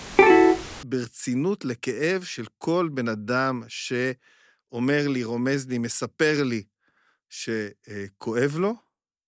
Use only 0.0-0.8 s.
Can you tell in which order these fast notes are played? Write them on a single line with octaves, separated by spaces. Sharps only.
G4 A4 F#4 E4